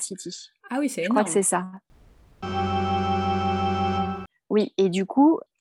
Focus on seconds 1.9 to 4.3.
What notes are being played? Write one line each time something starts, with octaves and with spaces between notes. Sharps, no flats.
F#2 G3 G5 E6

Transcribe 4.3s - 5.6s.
Oui, et du coup,